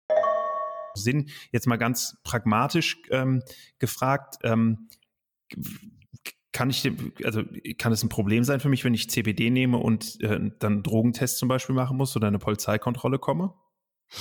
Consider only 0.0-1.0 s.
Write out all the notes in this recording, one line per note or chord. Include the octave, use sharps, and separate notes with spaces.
D#5
E5
C#6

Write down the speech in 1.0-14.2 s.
Sinn. Jetzt mal ganz pragmatisch ähm, gefragt, ähm, kann ich, also kann es ein Problem sein für mich, wenn ich CBD nehme und äh, dann Drogentest zum Beispiel machen muss oder eine Polizeikontrolle komme?